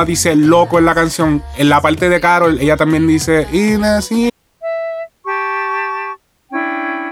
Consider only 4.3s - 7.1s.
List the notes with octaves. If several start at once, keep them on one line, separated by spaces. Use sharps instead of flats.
E5
G4 A5 C#6
C#4 D4 E4 G5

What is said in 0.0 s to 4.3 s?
dice loco en la canción, en la parte de Carol, ella también dice, y nací